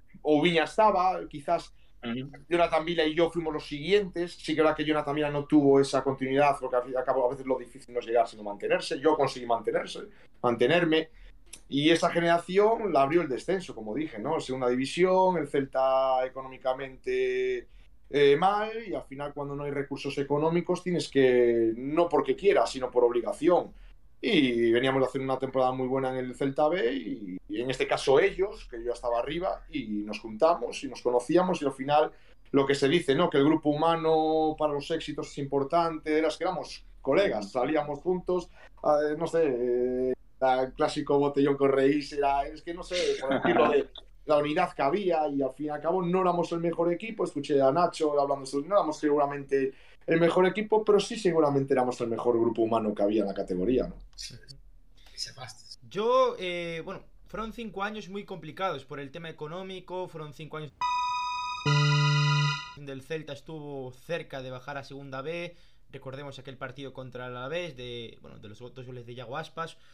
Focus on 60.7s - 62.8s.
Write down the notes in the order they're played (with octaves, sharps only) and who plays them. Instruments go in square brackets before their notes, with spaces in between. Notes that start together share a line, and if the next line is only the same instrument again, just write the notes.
[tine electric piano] B5 [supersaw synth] D#6
[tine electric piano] D3 [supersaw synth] B5 D#6 F6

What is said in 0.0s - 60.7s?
Oviña estaba, quizás Jonathan Vila y yo fuimos los siguientes. Sí que es verdad que Jonathan Vila no tuvo esa continuidad, porque al fin y al cabo a veces lo difícil no es llegar, sino mantenerse. Yo conseguí mantenerse, mantenerme. Y esa generación la abrió el descenso, como dije, ¿no? Segunda división, el Celta económicamente eh, mal, y al final, cuando no hay recursos económicos, tienes que, no porque quieras, sino por obligación. Y veníamos de hacer una temporada muy buena en el Celta B, y, y en este caso ellos, que yo estaba arriba, y nos juntamos y nos conocíamos, y al final lo que se dice, ¿no? Que el grupo humano para los éxitos es importante, era que éramos colegas, salíamos juntos, eh, no sé, eh, el clásico botellón con reís, era, es que no sé, por decirlo de la unidad que había y al fin y al cabo no éramos el mejor equipo, escuché a Nacho hablando eso, no éramos seguramente el mejor equipo, pero sí seguramente éramos el mejor grupo humano que había en la categoría, ¿no? Yo, eh, bueno, fueron cinco años muy complicados por el tema económico, fueron cinco años